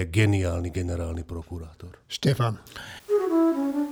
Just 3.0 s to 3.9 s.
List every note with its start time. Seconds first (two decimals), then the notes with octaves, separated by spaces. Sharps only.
3.09 G#4
3.19 F#4
3.29 E4
3.54 C#4
3.73 D4